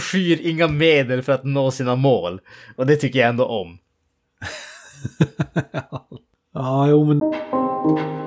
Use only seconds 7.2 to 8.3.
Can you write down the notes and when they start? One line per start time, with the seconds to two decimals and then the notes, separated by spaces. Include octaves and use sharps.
7.21 D#4
7.53 C4
7.85 D#3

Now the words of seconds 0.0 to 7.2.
skyr inga medel för att nå sina mål. Och det tycker jag ändå om. ja, jo men